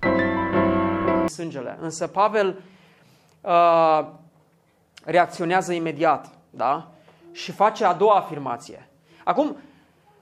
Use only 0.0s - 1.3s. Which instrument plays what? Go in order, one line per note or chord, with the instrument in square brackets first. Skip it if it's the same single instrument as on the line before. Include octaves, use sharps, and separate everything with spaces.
[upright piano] G2 F#3 C4 E4 B6
A6
B5
G2 F#3 C4 E4
F#3 C4 E4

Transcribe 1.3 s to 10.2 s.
sângele. Însă Pavel uh, reacționează imediat da? și face a doua afirmație. Acum,